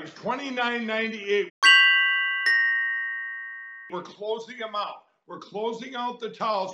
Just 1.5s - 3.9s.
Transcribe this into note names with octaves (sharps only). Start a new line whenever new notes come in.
C#6 G6 B6 F7 F#7
A#6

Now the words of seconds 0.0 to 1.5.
It's twenty nine ninety eight.